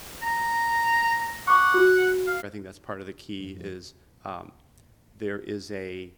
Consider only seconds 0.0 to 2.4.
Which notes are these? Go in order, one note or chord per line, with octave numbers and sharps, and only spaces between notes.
A#5
F#5 C#6 D6
F#4
F5